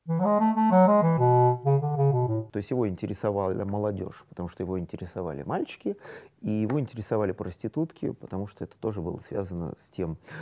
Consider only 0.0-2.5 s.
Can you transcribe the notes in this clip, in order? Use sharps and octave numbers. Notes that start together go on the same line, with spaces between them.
E3
F#3
G#3
A3
A3
F#3
G#3
E3
B2
C#3
D3
C#3
B2
A2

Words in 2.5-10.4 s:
То есть его интересовала молодежь, потому что его интересовали мальчики, и его интересовали проститутки, потому что это тоже было связано с тем